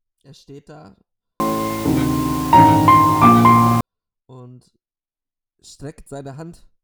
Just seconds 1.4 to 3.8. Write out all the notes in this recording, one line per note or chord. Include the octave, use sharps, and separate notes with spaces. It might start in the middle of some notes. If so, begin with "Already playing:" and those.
Already playing: A1 A2 C6
D2 C3 D#3
A1 G2 D#3 A#5
C6
A#1 A#2 D6
C6